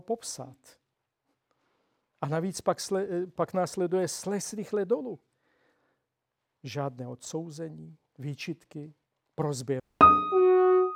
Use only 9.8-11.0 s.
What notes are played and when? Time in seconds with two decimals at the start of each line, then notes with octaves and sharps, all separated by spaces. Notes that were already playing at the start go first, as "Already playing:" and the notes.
10.01 D#6
10.33 F#4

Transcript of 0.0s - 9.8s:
popsat. A navíc pak, sle, pak následuje sles rychle dolů. Žádné odsouzení, výčitky, prozby